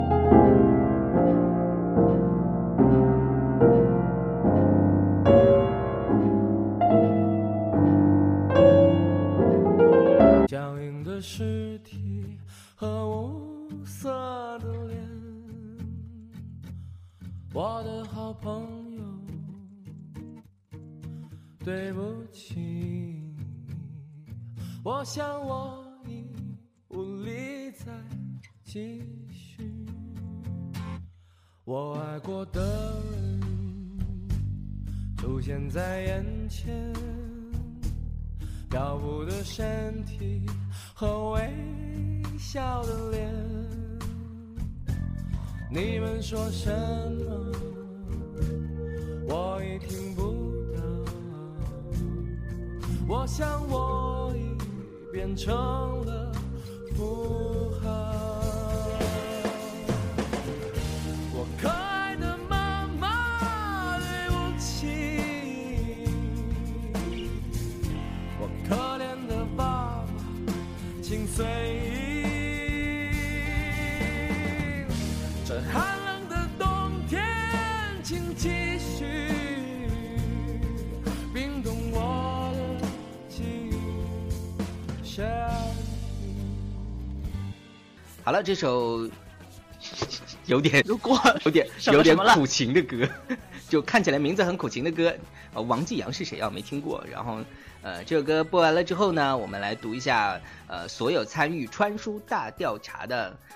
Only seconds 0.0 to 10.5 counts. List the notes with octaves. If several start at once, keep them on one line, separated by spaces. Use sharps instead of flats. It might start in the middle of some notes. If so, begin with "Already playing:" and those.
Already playing: E1 E2 C3 A#3 F5 G5
G#4
G#4
C2 A#2 G#3 C4 E4 G4
A#1 A#2 F3
C2 A#2 F3 A#3
C#2 C3 G3 C4
C2 A#2 F3 A#4
G1 G2 F3 G#3 C4
C2 A#2 G3 C#5
G#2 G3 C#4 E4
F5
G#2 E3 A#3 E5
G1 G2 E3
C5
G1 F2 E3 C#5
F2 E3 G3 A#3 E4
G#4
A#4
C5
C#5
C#2 C#3 G3 E5